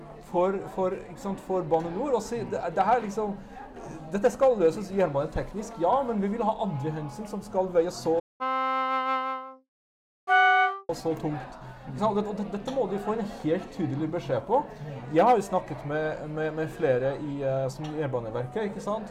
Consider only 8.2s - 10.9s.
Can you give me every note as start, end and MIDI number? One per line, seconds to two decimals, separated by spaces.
8.42 9.57 60
10.28 10.77 67
10.28 10.65 78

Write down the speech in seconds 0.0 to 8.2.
for, for, sant, for Bane NOR. Si det, det liksom dette skal løses jernbaneteknisk, ja, men vi vil ha andre hensyn som skal veie så